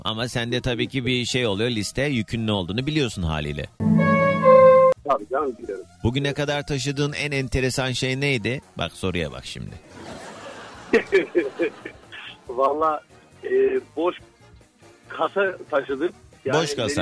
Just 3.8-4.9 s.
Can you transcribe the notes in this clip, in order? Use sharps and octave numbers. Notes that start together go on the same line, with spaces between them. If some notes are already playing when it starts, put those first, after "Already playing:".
Already playing: G2 E3 A3
C#5
C5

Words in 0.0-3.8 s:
Ama sende tabii ki bir şey oluyor liste yükün ne olduğunu biliyorsun haliyle.